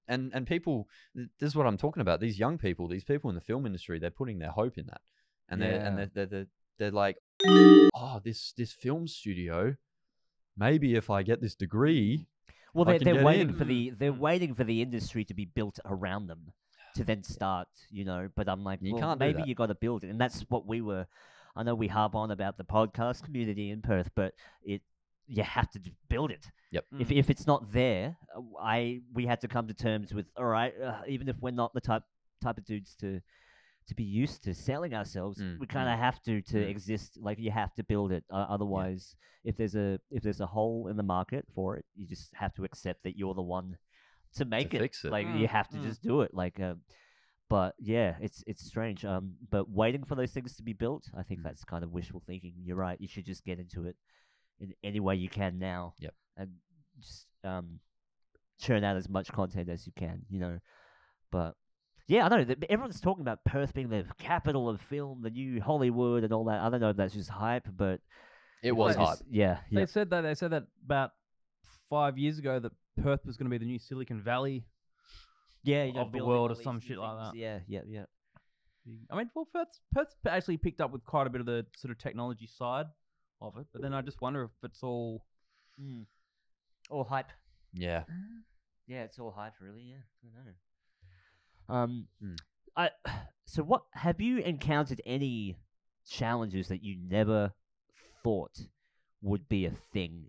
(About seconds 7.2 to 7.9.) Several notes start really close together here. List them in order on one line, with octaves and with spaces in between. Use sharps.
G4 F#3 D#4 D4 A4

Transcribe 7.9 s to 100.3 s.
oh, this this film studio, maybe if I get this degree, Well, they're, they're waiting in. for the they're waiting for the industry to be built around them to then start, you know. But I'm like, You well, can't maybe you got to build it, and that's what we were. I know we harp on about the podcast community in Perth, but it you have to just build it. Yep. If Mm. if it's not there, uh, I we had to come to terms with all right, uh, even if we're not the type type of dudes to to be used to selling ourselves, Mm, we kind of have to to Mm. exist. Like you have to build it. Uh, otherwise, if there's a if there's a hole in the market for it, you just have to accept that you're the one to make it. fix it. Like you Mm, have to mm. just do it. Like, um, but yeah, it's it's strange. Um, but waiting for those things to be built, I think that's kind of wishful thinking. You're right. You should just get into it in any way you can now. Yep. And just um, churn out as much content as you can. You know, but. Yeah, I know. th- Everyone's talking about Perth being the capital of film, the new Hollywood, and all that. I don't know if that's just hype, but it was Well, hype. Yeah, yeah. They said that they said that about five years ago that Perth was going to be the new Silicon Valley. yeah, you know, of the world or some shit new like that. Yeah, yeah, yeah. I mean, well, Perth's, Perth's actually picked up with quite a bit of the sort of technology side of it, but then I just wonder if it's all. Mm. All hype. Yeah, Yeah, it's all hype, really. Yeah, I don't know. Um, Hmm. I so what have you encountered any challenges that you never thought would be a thing